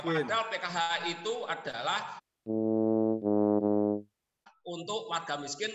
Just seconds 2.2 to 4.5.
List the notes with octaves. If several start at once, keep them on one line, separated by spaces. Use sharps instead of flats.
A2
G#2
G#2